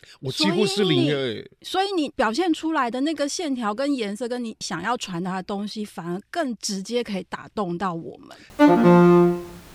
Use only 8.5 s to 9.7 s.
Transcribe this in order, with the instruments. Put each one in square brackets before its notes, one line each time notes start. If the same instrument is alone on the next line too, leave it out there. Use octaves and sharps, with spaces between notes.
[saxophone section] D4
F3
A#2
F3